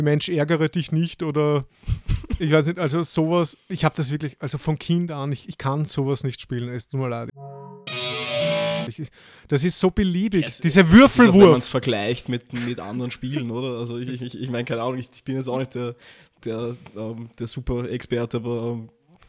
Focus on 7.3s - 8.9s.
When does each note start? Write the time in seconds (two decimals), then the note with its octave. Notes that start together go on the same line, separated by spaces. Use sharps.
7.35 C#3 F#3
7.88 B2 B3 D#5
8.09 A4 C#6 D#6
8.25 D5
8.41 E3 A3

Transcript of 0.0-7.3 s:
wie Mensch, ärgere dich nicht oder ich weiß nicht, also sowas, ich habe das wirklich, also von Kind an, ich, ich kann sowas nicht spielen, es tut mir leid.